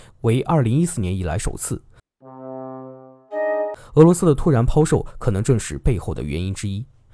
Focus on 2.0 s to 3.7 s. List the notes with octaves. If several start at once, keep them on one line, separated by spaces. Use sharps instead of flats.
C3
D4 D#4 G#4 D#5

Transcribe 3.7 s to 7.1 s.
俄罗斯的突然抛售可能正是背后的原因之一。